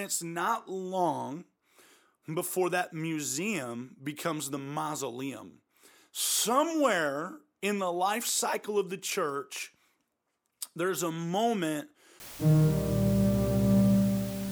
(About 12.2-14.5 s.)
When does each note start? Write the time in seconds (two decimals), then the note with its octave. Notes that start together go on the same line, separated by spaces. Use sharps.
12.42 C2 A#2 D#3
12.73 G3